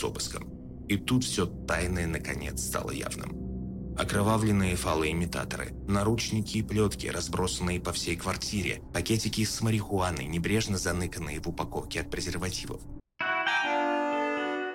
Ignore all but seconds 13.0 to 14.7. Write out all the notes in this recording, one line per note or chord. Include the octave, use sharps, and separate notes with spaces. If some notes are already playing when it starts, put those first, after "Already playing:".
E4 F#4 F#5
G5 G#5 A#5 D6 E6
B3 D4 F4
A4
F#4